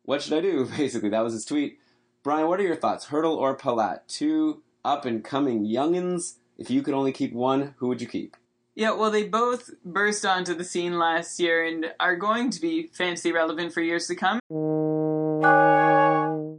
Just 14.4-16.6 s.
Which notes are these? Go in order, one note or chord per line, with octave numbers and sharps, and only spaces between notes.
D#3
C#5 G5 G#5 D6 F#6